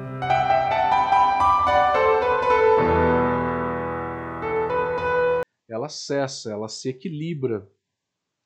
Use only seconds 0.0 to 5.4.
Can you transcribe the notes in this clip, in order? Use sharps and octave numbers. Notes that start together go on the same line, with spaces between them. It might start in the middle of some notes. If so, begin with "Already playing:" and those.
Already playing: C3 G3
F#5
E5 G5
E5 G5
F#5 A5
G5 B5
G5 B5
B5 D6
D5 F#5
A4 C5
B4
B4
A4
E2 B2 G3 B3
A4
B4
B4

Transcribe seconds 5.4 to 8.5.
Ela cessa, ela se equilibra.